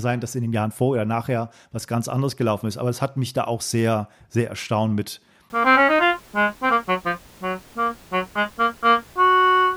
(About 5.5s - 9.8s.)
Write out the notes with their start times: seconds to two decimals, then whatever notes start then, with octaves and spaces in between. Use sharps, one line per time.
5.54 A#3
5.65 C4
5.77 C#4
5.89 D#4
6.00 F4
6.35 G#3
6.63 C4
6.71 A#3
6.89 F#3
7.06 F3
7.42 F#3
7.78 A#3
8.12 F#3
8.36 G#3
8.59 A#3
8.84 A#3
9.18 F#4